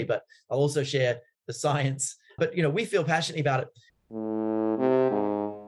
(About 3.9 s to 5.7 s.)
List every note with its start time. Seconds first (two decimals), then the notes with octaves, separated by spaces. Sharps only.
4.12 A2
4.78 C3
5.11 G#2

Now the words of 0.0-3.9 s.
But I'll also share the science. But you know, we feel passionately about it